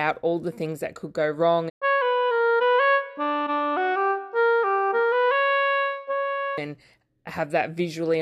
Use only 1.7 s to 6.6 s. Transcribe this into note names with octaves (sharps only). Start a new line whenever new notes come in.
C#5
B4
A#4
B4
C#5
D4
D4
F#4
G4
A#4
G4
A#4
B4
C#5
C#5